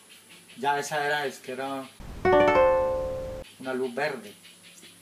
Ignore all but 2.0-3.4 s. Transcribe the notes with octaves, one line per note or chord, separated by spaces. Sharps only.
F#4
D4
D5
A4
C5